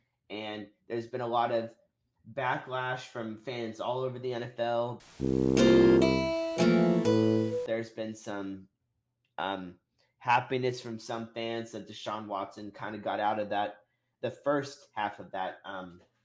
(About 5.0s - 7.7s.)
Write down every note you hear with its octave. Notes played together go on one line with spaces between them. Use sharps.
C2
A#3 F4 C5
E4
E3 F3 A3 A#3
A2 B4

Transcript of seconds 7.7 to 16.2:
There's been some um, happiness from some fans that Deshaun Watson kind of got out of that, the first half of that, um,